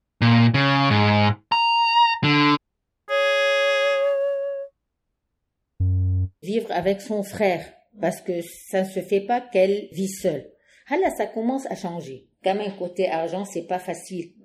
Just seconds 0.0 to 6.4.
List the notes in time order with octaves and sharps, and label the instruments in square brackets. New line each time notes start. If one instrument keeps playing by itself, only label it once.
[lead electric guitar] A#2
C#3
G#2
A#5
D3
[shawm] G#4 [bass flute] C#5
[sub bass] F#2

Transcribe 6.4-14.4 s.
vivre avec son frère. Parce que ça ne se fait pas qu'elle vit seule. Ah là, ça commence à changer. Quand même, côté argent, c'est pas facile.